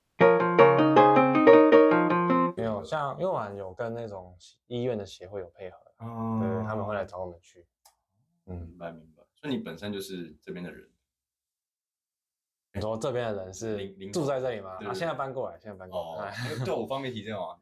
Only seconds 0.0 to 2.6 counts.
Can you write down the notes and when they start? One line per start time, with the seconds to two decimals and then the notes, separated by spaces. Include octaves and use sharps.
0.21 F3 A#4 C#5
0.40 F3
0.59 C#3 A#4 C#5
0.78 D#4
0.96 C#3 G#4 C5
1.16 C4
1.35 D#4
1.47 A#4 C#5
1.53 D#4
1.72 D#4 A#4 C#5
1.91 F3
2.10 F3
2.30 C4